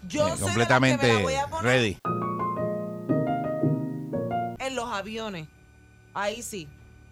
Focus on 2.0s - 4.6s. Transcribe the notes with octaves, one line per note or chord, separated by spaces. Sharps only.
A#2 F3 G#3 D#6
C#6
C6
A#2 F3 G#3 D#5
C3 D#3 A#3 D#5
F5
D#5
C3 D#3 A#3
A#2 F3 A#3 C#5
F5